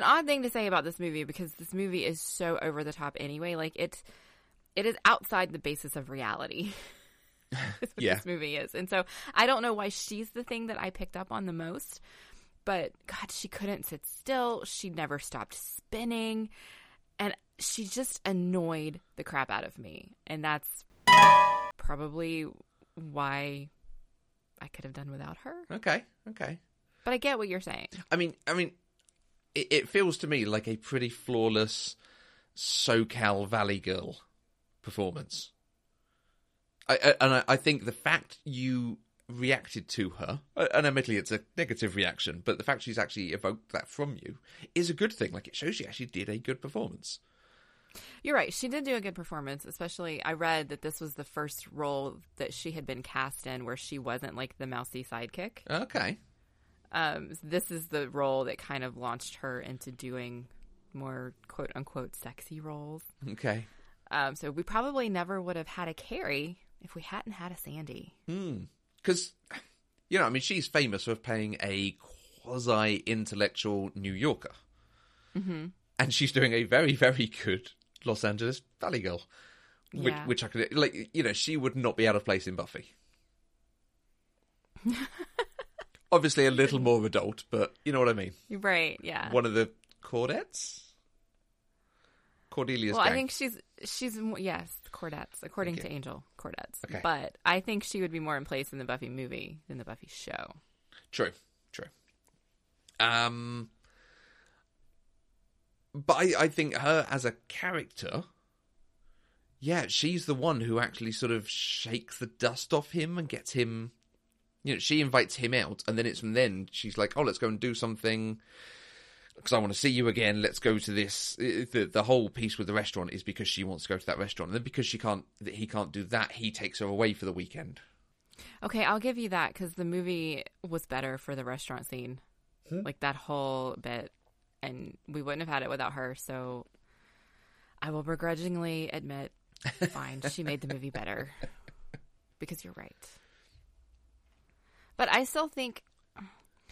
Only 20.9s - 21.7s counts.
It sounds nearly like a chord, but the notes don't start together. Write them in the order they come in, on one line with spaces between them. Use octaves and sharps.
B5 D#5 G#5 D5